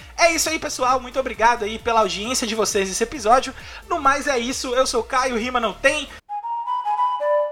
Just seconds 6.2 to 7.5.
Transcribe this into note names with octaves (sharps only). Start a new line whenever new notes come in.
G#5
A#5
B5
G#5
B5
D5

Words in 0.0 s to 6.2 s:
É isso aí, pessoal. Muito obrigado aí pela audiência de vocês nesse episódio. No mais é isso. Eu sou o Caio, rima não tem.